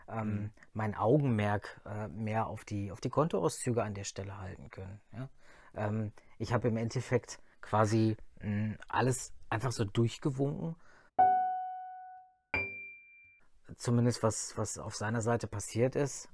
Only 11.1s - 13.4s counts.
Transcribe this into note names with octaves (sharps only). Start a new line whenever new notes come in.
F#5
D7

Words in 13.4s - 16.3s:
zumindest was, was auf seiner Seite passiert ist.